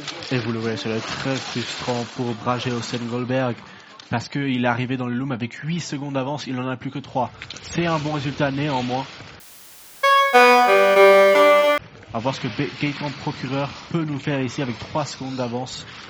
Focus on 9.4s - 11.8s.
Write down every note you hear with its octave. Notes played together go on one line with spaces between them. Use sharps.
C#5
B3
G3
G3
D4
D4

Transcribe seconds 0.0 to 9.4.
Et vous le voyez, cela est très frustrant pour Brage Osen Goldberg. Parce qu'il est arrivé dans le loom avec 8 secondes d'avance, il n'en a plus que 3. C'est un bon résultat néanmoins.